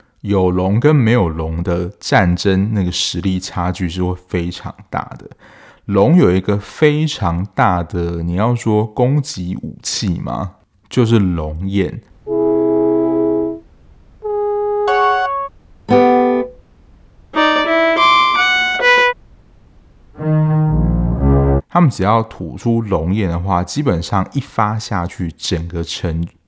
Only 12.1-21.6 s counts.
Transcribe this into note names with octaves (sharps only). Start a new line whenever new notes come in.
C3 E4 G#4
G#4
C#5 F#5
A3 B3 G4
D#4 D5
E4
C6 D6
F#5
B4
D#3
A#1
C#2